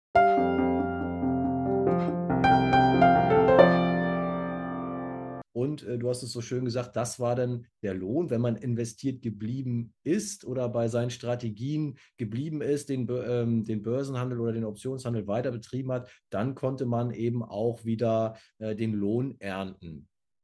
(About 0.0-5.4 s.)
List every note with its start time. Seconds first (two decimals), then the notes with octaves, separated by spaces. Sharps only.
0.15 G3 F5
0.37 F2
0.58 F2
0.80 F2
1.01 F2
1.22 C3
1.44 C3
1.66 G3
1.87 F3
2.08 F3
2.30 C2
2.44 G5
2.51 C2
2.72 C3 G5
2.94 F3
3.01 F5
3.15 C2
3.30 A4
3.36 C2
3.48 C5
3.58 F3 D5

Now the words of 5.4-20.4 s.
Und äh, du hast es so schön gesagt, das war dann der Lohn, wenn man investiert geblieben ist oder bei seinen Strategien geblieben ist, den, ähm, den Börsenhandel oder den Optionshandel weiter betrieben hat, dann konnte man eben auch wieder äh, den Lohn ernten.